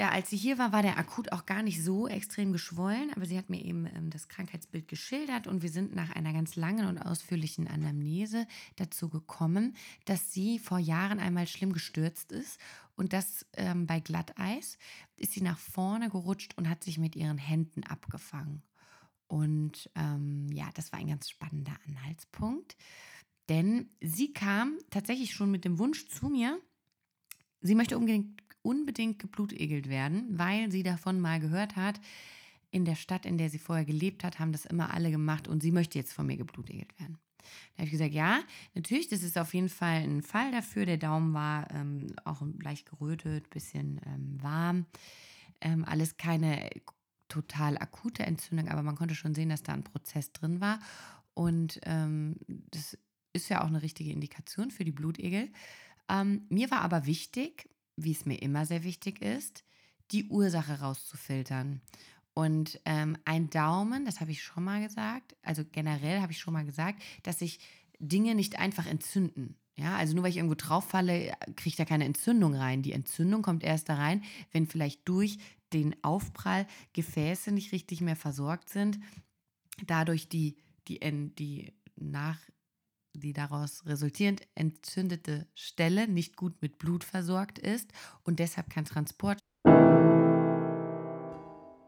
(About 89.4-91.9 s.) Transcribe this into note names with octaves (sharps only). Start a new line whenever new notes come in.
C3 D#3 E3 A3 A4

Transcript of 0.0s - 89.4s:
Äh, als sie hier war, war der akut auch gar nicht so extrem geschwollen, aber sie hat mir eben ähm, das Krankheitsbild geschildert und wir sind nach einer ganz langen und ausführlichen Anamnese dazu gekommen, dass sie vor Jahren einmal schlimm gestürzt ist und das ähm, bei Glatteis ist sie nach vorne gerutscht und hat sich mit ihren Händen abgefangen. Und ähm, ja, das war ein ganz spannender Anhaltspunkt, denn sie kam tatsächlich schon mit dem Wunsch zu mir, Sie möchte unbedingt, unbedingt geblutegelt werden, weil sie davon mal gehört hat, in der Stadt, in der sie vorher gelebt hat, haben das immer alle gemacht und sie möchte jetzt von mir geblutegelt werden. Da habe ich gesagt, ja, natürlich, das ist auf jeden Fall ein Fall dafür. Der Daumen war ähm, auch leicht gerötet, bisschen ähm, warm. Ähm, alles keine total akute Entzündung, aber man konnte schon sehen, dass da ein Prozess drin war. Und ähm, das ist ja auch eine richtige Indikation für die Blutegel. Ähm, mir war aber wichtig, wie es mir immer sehr wichtig ist, die Ursache rauszufiltern. Und ähm, ein Daumen, das habe ich schon mal gesagt, also generell habe ich schon mal gesagt, dass sich Dinge nicht einfach entzünden. Ja, also nur weil ich irgendwo drauf falle, kriegt da keine Entzündung rein. Die Entzündung kommt erst da rein, wenn vielleicht durch den Aufprall Gefäße nicht richtig mehr versorgt sind, dadurch die, die, die nach die daraus resultierend entzündete Stelle nicht gut mit Blut versorgt ist und deshalb kein Transport